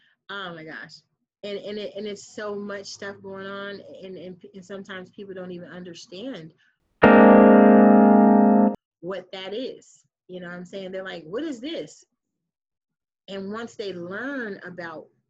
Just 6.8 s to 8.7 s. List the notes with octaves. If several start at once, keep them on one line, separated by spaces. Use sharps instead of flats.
G#3 A#3 C4 D4 A#4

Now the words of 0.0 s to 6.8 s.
Oh my gosh. And and it and it's so much stuff going on and, and and sometimes people don't even understand